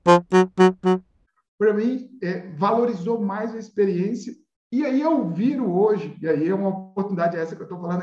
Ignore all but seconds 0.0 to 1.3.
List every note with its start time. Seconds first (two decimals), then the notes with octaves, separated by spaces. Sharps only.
0.07 F3
0.33 F#3
0.59 F#3
0.85 F#3